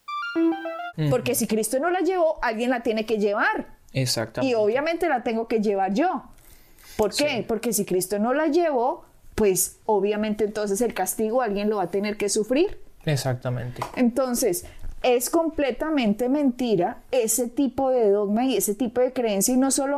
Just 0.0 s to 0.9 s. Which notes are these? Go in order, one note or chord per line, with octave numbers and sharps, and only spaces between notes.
D6
F6
E4
G5
E5
F5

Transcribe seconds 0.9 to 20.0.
Porque si Cristo no la llevó, alguien la tiene que llevar. Exactamente. Y obviamente la tengo que llevar yo. ¿Por qué? Porque si Cristo no la llevó, pues obviamente entonces el castigo alguien lo va a tener que sufrir. Exactamente. Entonces, es completamente mentira ese tipo de dogma y ese tipo de creencia y no solo